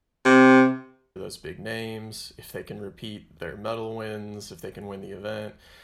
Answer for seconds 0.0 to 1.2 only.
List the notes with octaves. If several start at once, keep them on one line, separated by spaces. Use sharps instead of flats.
C3